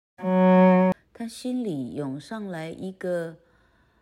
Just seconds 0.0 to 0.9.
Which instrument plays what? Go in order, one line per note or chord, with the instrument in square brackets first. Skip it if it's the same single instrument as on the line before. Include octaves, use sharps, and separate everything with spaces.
[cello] F#3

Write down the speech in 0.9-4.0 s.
他心里涌上来一个